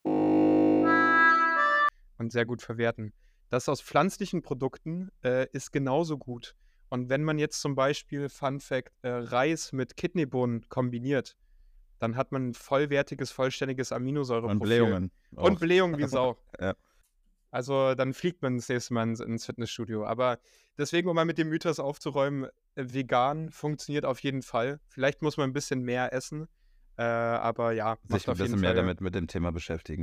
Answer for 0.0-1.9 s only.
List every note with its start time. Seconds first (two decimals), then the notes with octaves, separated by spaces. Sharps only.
0.05 G#1
0.84 E4
1.57 D5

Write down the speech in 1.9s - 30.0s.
und sehr gut verwerten. Das aus pflanzlichen Produkten äh, ist genauso gut. Und wenn man jetzt zum Beispiel, Fun Fact, äh, Reis mit Kidneybohnen kombiniert, dann hat man ein vollwertiges, vollständiges Aminosäureprofil. Und Blähungen. Und Blähungen wie Sau. Ja. Also dann fliegt man das nächste Mal ins, Fitnessstudio. Aber deswegen, um mal mit dem Mythos aufzuräumen, äh, vegan funktioniert auf jeden Fall. Vielleicht muss man ein bisschen mehr essen. Äh, aber ja, Sich ein bisschen mehr damit mit dem Thema beschäftigen.